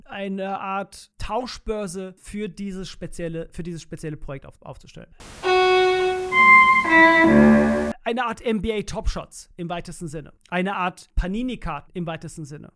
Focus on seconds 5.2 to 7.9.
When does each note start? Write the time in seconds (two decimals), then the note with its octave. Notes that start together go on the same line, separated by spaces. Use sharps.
5.43 F#4
6.31 C6
6.87 E4
7.28 D2